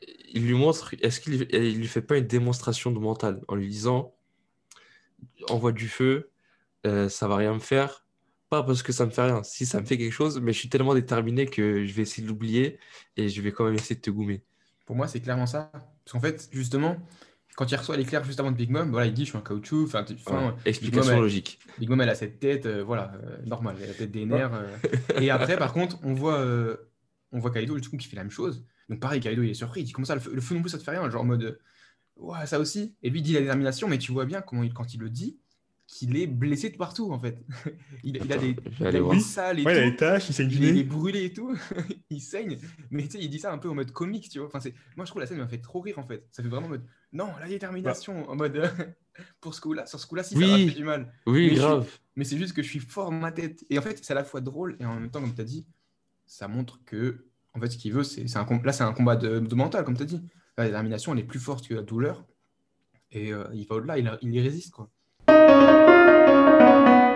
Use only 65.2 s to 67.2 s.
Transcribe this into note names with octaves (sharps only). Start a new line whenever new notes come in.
D#4
C#4
C#4
D#4
F4
D#4
C#4
D#4
B3
C#4
B3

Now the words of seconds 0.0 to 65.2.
il lui montre, est-ce qu'il il lui fait pas une démonstration de mental en lui disant envoie du feu, euh, ça va rien me faire. Pas parce que ça me fait rien, si ça me fait quelque chose, mais je suis tellement déterminé que je vais essayer de l'oublier et je vais quand même essayer de te goumer. Pour moi, c'est clairement ça. Parce qu'en fait, justement, quand il reçoit l'éclair juste avant de Big Mom, voilà, il dit Je suis un caoutchouc. Enfin, Ouais. Explication Big Mom, elle- logique. Big Mom, elle a cette tête, euh, voilà, euh, normale, elle a la tête des nerfs. euh. Et après, par contre, on voit, on voit Kaido, du coup, qui fait la même chose. Donc, pareil, Kaido, il est surpris. Il dit Comment ça, le feu, le feu non plus, ça te fait rien Genre en mode Ouais, ça aussi. Et lui, il dit la détermination, mais tu vois bien comment il, quand il le dit, qu'il est blessé de partout, en fait. il, il a des, il a des sales et Ouais, il a tout. les tâches, il saigne du Il est, il est nez. brûlé et tout, il saigne, mais tu sais, il dit ça un peu en mode comique, tu vois. Enfin, c'est... Moi, je trouve la scène m'a fait trop rire en fait. Ça fait vraiment en mode non, la détermination, en mode pour ce coup-là, sur ce coup-là, si ça Oui. m'a fait du mal. Oui, Mais je- grave. Mais c'est juste que je suis fort dans ma tête. Et en fait, c'est à la fois drôle et en même temps, comme tu as dit, ça montre que en fait, ce qu'il veut, c'est, c'est un com- là, c'est un combat de, de mental, comme tu as dit. La détermination, elle est plus forte que la douleur. Et euh, il va au-delà, il, il y résiste, quoi.